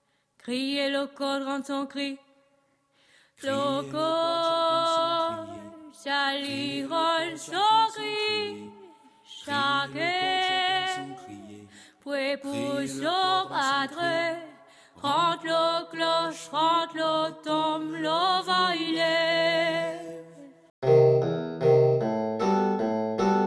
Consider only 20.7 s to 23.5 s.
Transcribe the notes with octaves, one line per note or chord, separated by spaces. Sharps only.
C3 D#3
E2
C3 D#3
A2
G3 B3 F#4 A4
A2
G3 B3 F#4 A4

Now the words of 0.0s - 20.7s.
Crier loco, rend son cri. Loco, Charlie rend son cri. Chacun, puis pour son padre. Rentre le cloche, rentre le tombe, le va il est.